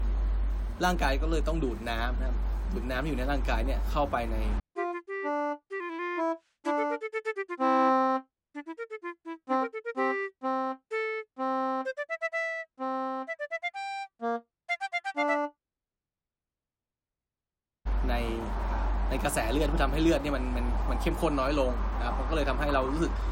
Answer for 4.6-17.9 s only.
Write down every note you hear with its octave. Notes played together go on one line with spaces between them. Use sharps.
F4 G4
F4
G4
D4
G4
F4
E4
F4
E4
D4 E4
A4
A#4
A4
A4
A4
G4
F4
C4 E4
D4
E4
A#4
A4
F4
E4
C4 D4
A#4
A4
A#4
C4 G4
C4
A4
C4
C5
D5
E5
E5
E5
C4
E5
D5
E5
F5
G5
A#3
F5
G5
F5
G5
D4 F5
E5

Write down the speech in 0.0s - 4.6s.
ร่างกายก็เลยต้องดูดน้ำนะครับดูดน้ำที่อยู่ในร่างกายเนี่ยเข้าไปใน